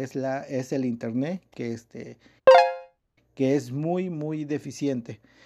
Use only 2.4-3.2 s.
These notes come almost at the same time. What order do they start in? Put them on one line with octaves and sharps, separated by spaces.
C5 A#5 F5 G#5